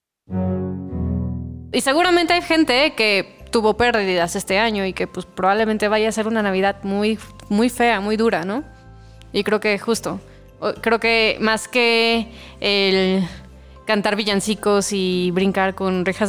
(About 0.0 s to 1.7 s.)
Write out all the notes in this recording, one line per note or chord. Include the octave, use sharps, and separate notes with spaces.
F#2 C#3 F#3
E2 B2 F#3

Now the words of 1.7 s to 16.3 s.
Y seguramente hay gente que tuvo pérdidas este año y que pues probablemente vaya a ser una Navidad muy, muy fea, muy dura, ¿no? Y creo que justo, creo que más que el cantar villancicos y brincar con rejas